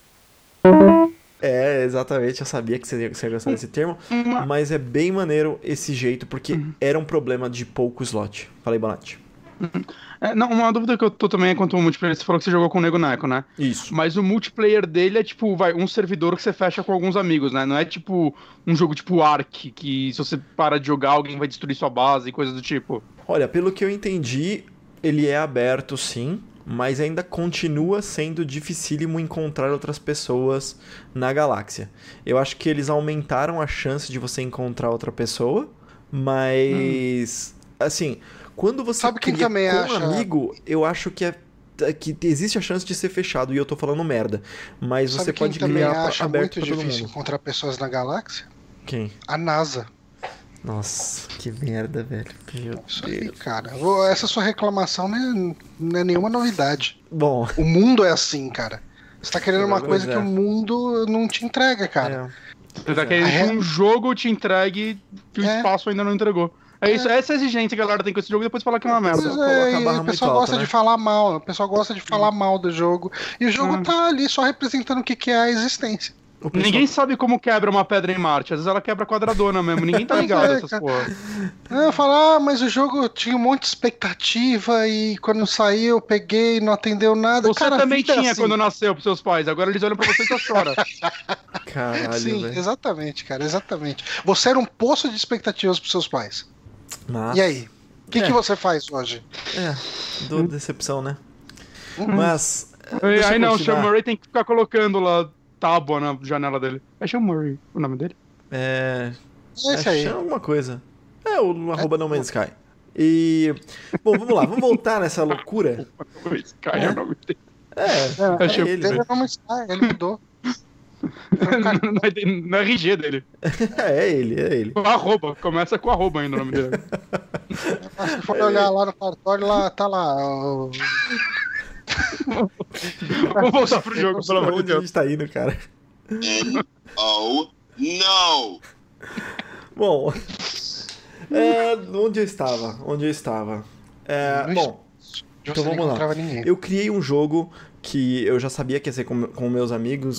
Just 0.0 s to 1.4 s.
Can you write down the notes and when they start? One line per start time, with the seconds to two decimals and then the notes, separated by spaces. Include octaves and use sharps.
0.65 F#3
0.72 D#4
0.80 G3
0.88 E4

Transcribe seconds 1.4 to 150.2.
é, exatamente, eu sabia que você ia, que você ia gostar desse termo, mas é bem maneiro esse jeito, porque era um problema de pouco slot. Falei, Bonatti. É, não, uma dúvida que eu tô também é quanto ao multiplayer. Você falou que você jogou com o Nego Neco, né? Isso. Mas o multiplayer dele é tipo, vai, um servidor que você fecha com alguns amigos, né? Não é tipo um jogo tipo Ark, que se você para de jogar, alguém vai destruir sua base e coisas do tipo. Olha, pelo que eu entendi, ele é aberto sim, mas ainda continua sendo dificílimo encontrar outras pessoas na galáxia. Eu acho que eles aumentaram a chance de você encontrar outra pessoa, mas assim, quando você Sabe quem também com um acha- amigo, eu acho que é que existe a chance de ser fechado e eu tô falando merda, mas Sabe você pode criar acha aberto muito pra todo difícil mundo. encontrar pessoas na galáxia? Quem? A NASA. Nossa, que merda, velho. Meu Isso aí, Deus. cara. Vou- Essa sua reclamação não é, não é nenhuma novidade. Bom, O mundo é assim, cara. Você tá querendo uma coisa é. que o mundo não te entrega, cara. é. Você tá querendo É. que um jogo te entregue que o É. espaço ainda não entregou. É isso, essa é a exigência que a galera tem com esse jogo e depois falar que é uma merda. é, o pessoal alta, gosta né? de falar mal, o pessoal gosta de falar mal do jogo. E o jogo Hum. tá ali só representando o que, que é a existência. Pessoal- Ninguém sabe como quebra uma pedra em Marte. Às vezes ela quebra quadradona mesmo. Ninguém tá ligado É, nessas cara. porra. Eu falar, ah, mas o jogo tinha um monte de expectativa e quando saiu eu peguei não atendeu nada. Você Cara, também é tinha assim. quando nasceu pros seus pais. Agora eles olham pra você e só choram. Caralho, Sim, velho. exatamente, cara, exatamente. Você era um poço de expectativas pros seus pais. Mas, E aí? O que, É. que você faz hoje? É, dor decepção, né? Uhum. Mas. é, aí não, o. Sean Murray tem que ficar colocando lá tábua na janela dele. É Sean Murray o nome dele? É. É isso aí. Alguma coisa. É, o arroba No Man's Sky. E. Bom, vamos lá, vamos voltar nessa loucura. O Sky é, É? o nome dele. É, Achei é ele. Ele ele mudou. no, no RG dele. É ele, é ele. Com arroba. Começa com arroba ainda o nome dele. Se for olhar lá no cartório, lá tá lá. o- Vamos voltar pro jogo, pelo amor de Onde a Deus. gente tá indo, cara? Oh no! Bom. é, onde eu estava? Onde eu estava? É, Não bom, Então não vamos lá. eu criei um jogo que eu já sabia que ia ser com, com meus amigos,